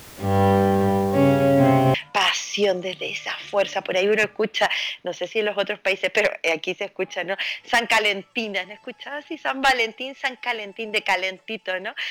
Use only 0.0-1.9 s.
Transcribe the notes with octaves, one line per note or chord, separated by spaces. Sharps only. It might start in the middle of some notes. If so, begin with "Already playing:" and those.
G2 G3
C#3 C#4
C3 C4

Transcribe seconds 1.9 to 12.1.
pasión, desde esa fuerza. Por ahí uno escucha, no sé si en los otros países, pero aquí se escucha, ¿no? San Calentina, ¿no escuchado así? San Valentín, San Calentín de calentito, ¿no?